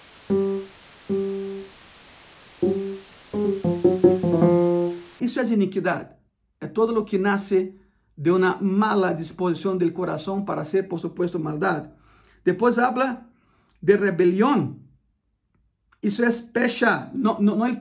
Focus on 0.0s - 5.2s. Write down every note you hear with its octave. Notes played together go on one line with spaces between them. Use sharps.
G3
G3
F#3
G3
G#3
G3
F3
F#3
F#3
F3
E3
F3